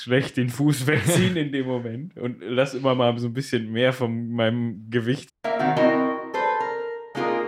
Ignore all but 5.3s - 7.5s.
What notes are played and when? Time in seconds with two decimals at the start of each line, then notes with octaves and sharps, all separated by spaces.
5.44 A#3 A#4 E5
5.59 D#3 C4 F#4
5.77 C4 E4 F#4 A#4 D#5
6.34 A4 B4 C5
6.60 A#4
7.15 G#3 A#3 D#4 F4 G#4 A#4